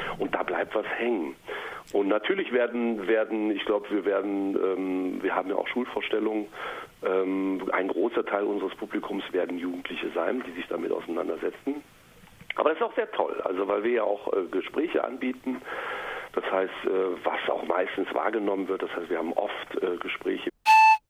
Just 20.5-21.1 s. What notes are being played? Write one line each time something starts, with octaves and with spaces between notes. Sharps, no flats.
A5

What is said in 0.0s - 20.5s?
und da bleibt was hängen. Und natürlich werden, werden ich glaube, wir werden, ähm, wir haben ja auch Schulvorstellungen. Ähm, ein großer Teil unseres Publikums werden Jugendliche sein, die sich damit auseinandersetzen. Aber das ist auch sehr toll, also weil wir ja auch äh, Gespräche anbieten das heißt, äh, was auch meistens wahrgenommen wird, das heißt, wir haben oft äh, Gespräche